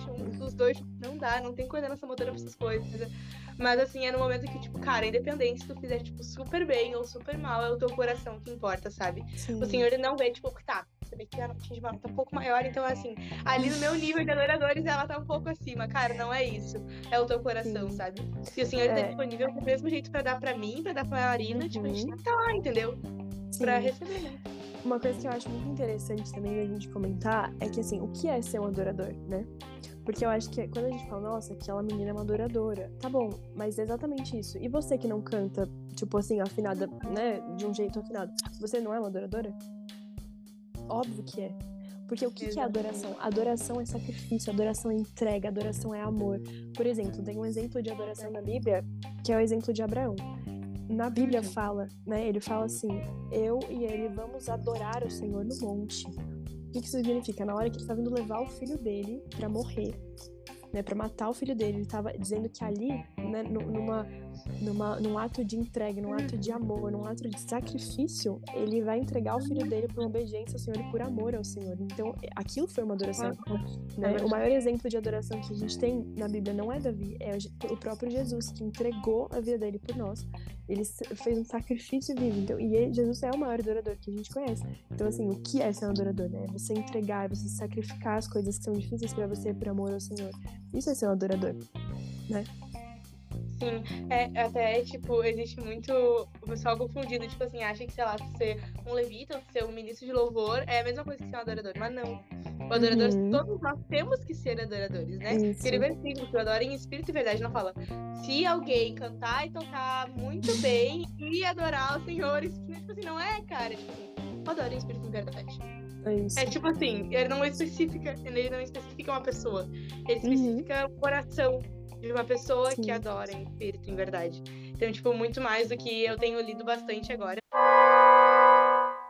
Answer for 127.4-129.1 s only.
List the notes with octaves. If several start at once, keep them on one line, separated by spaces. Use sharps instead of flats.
B3 C5 D5 G#5 B5